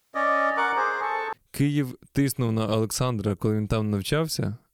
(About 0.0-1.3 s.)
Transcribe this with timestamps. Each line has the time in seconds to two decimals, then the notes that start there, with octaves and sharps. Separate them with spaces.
0.15 C#4 D5 D#5
0.57 A#4 F#5 C#6 D6
0.76 G#4 C5
1.02 A4 C#6